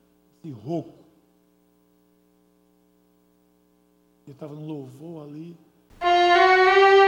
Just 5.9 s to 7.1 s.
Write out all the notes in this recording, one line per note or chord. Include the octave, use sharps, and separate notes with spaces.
F4
F#4
G4